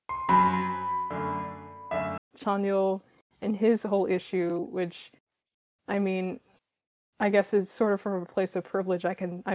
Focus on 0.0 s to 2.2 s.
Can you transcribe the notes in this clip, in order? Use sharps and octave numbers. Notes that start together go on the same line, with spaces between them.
C6
F#2 F#3 C4 B5
F#2 D3 A3
F#2 D3 A3 E5